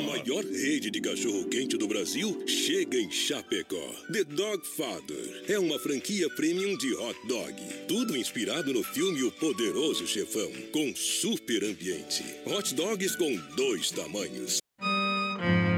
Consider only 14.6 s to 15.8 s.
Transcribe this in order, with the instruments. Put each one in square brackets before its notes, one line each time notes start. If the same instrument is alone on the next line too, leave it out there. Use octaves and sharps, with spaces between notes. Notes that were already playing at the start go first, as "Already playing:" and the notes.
[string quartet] G3 D#6
F2 G#2 F3